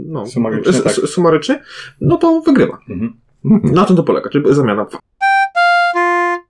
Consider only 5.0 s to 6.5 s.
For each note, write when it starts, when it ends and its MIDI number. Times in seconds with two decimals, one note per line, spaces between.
5.22 5.43 79
5.56 5.91 77
5.95 6.34 65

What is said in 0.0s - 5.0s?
no, Sumarycznie, tak. sumarycznie, no to wygrywa. Mhm. Na tym to polega, czyli zamiana.